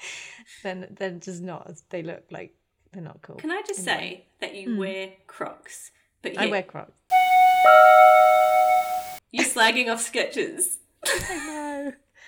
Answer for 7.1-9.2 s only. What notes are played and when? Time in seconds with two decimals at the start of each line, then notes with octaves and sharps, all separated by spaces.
7.11 F#5
7.65 D#5 E6 F6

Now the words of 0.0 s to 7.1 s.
Then they're just not. They look like they're not cool. Can I just say that you wear Crocs, but. I wear Crocs.